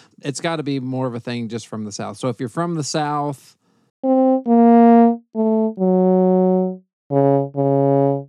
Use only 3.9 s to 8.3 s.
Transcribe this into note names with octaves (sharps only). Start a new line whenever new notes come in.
C4
A#3
A3
F#3
C#3
C#3